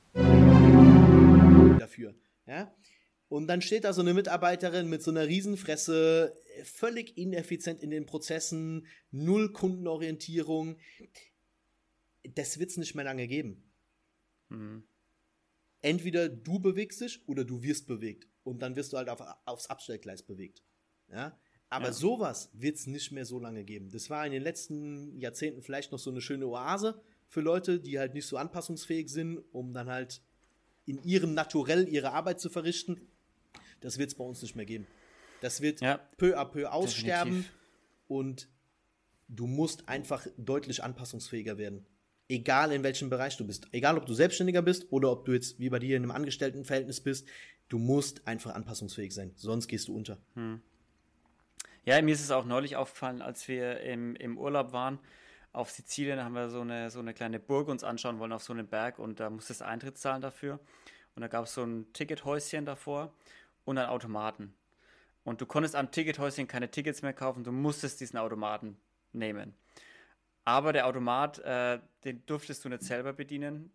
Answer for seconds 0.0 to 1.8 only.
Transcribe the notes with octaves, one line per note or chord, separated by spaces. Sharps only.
E2 C3 F#3 B4
C5
D5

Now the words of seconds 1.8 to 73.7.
dafür. Ja. Und dann steht da so eine Mitarbeiterin mit so einer Riesenfresse, völlig ineffizient in den Prozessen, null Kundenorientierung. Das wird's nicht mehr lange geben. Mhm. Entweder du bewegst dich oder du wirst bewegt. Und dann wirst du halt auf, aufs Abstellgleis bewegt. Ja. Aber ja. sowas wird's nicht mehr so lange geben. Das war in den letzten Jahrzehnten vielleicht noch so eine schöne Oase für Leute, die halt nicht so anpassungsfähig sind, um dann halt in ihrem Naturell ihre Arbeit zu verrichten. Das wird es bei uns nicht mehr geben. Das wird ja, peu à peu aussterben definitiv. und du musst einfach deutlich anpassungsfähiger werden. Egal in welchem Bereich du bist. Egal ob du Selbstständiger bist oder ob du jetzt wie bei dir in einem Angestelltenverhältnis bist. Du musst einfach anpassungsfähig sein. Sonst gehst du unter. Hm. Ja, mir ist es auch neulich aufgefallen, als wir im, im Urlaub waren auf Sizilien haben wir so eine, so eine kleine Burg uns anschauen wollen auf so einem Berg und da musstest du Eintritt zahlen dafür. Und da gab es so ein Tickethäuschen davor und einen Automaten. Und du konntest am Tickethäuschen keine Tickets mehr kaufen, du musstest diesen Automaten nehmen. Aber der Automat, äh, den durftest du nicht selber bedienen.